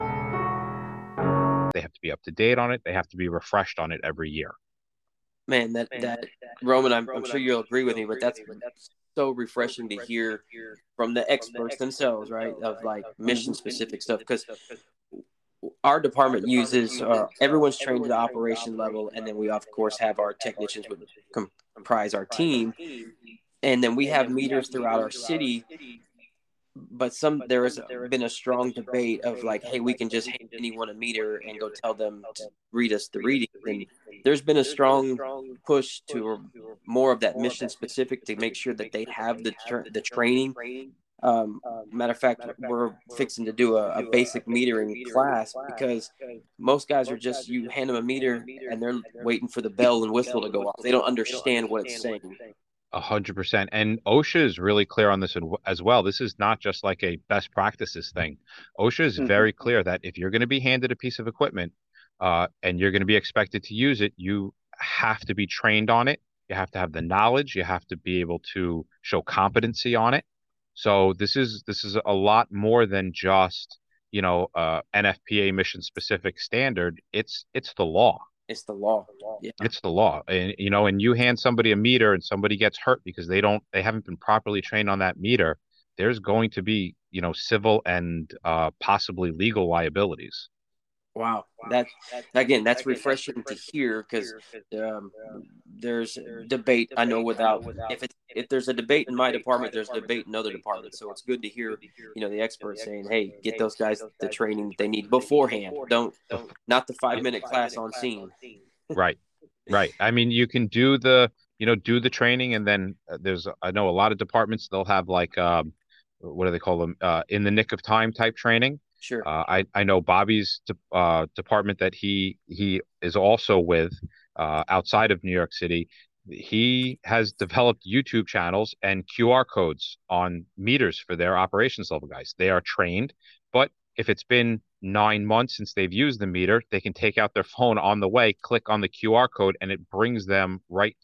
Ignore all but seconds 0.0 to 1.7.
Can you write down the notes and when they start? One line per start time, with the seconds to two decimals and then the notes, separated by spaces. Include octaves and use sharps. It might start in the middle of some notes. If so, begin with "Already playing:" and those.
Already playing: E1 E2 C#3 A4
0.33 F#4
1.18 F#1 F#2 F#3 A3 C#4